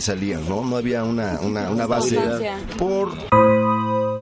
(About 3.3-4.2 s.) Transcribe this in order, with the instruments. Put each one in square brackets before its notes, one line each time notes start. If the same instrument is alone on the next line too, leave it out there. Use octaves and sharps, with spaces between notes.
[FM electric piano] A2 C5 B5 D#6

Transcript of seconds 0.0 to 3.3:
salían, ¿no? No había una, una, una base. Por,